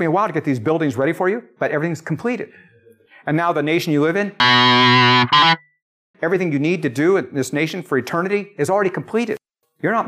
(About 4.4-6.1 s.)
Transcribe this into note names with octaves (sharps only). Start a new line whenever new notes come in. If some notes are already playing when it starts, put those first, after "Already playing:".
Already playing: B2
D3
E3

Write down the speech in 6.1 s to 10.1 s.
everything you need to do in this nation for eternity is already completed. You're not